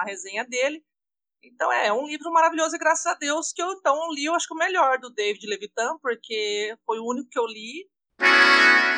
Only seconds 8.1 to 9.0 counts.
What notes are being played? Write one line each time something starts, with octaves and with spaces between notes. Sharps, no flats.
A3 B3 C#4 D4 E4 F#4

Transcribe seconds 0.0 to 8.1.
resenha dele. Então é, é um livro maravilhoso e graças a Deus que eu então li, eu acho que o melhor do David Levitan, porque foi o único que eu li.